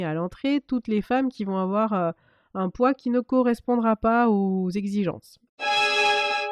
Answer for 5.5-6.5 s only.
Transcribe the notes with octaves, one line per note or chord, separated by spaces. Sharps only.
G#4 D5 G#5 E6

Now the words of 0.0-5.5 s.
à l'entrée toutes les femmes qui vont avoir euh, un poids qui ne correspondra pas aux exigences.